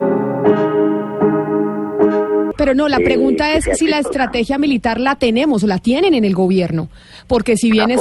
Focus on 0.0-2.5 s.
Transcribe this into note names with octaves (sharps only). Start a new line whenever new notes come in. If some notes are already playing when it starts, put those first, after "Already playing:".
Already playing: C3 F3 G#3 C#4 G4
D#3 G#3 D#4 G#4
D#3 G#3 D#4 G#4
G#3 D#4 G#4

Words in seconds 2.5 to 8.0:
Pero no, la eh, pregunta es si la estrategia militar la tenemos o la tienen en el gobierno. Porque si bien Ah, es...